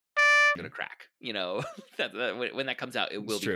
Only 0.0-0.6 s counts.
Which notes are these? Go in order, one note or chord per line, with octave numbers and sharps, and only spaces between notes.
D5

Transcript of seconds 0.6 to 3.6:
going to crack. You know, that, that when, when that comes out, it will It's be true.